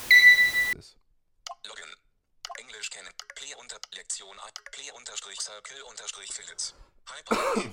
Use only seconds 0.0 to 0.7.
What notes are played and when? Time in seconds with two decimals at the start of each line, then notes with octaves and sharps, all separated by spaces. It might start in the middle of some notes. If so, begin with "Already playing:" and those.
0.11 B6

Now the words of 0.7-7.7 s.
ist. Login. Englisch kennen. Play unter Lektion 1. Play unterstrich Circle unterstrich Philips. Hyper.